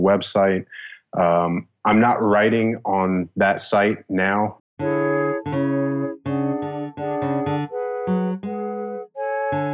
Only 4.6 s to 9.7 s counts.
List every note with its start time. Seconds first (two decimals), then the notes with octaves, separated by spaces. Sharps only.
4.79 D3 E4 G#4 C#5
5.46 D3
5.52 C#3 E4 G#4 C#5
6.25 C#3 D4 G#4 D5 F#5
6.62 D3
6.97 D3 D4 G#4 D5 F#5
7.22 C#3
7.46 D3
7.70 G#4 B4 F#5
8.07 F#3
8.43 G#3 G#4 B4 F#5
9.16 A4 C#5 G#5
9.52 D3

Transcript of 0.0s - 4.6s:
website. Um, I'm not writing on that site now.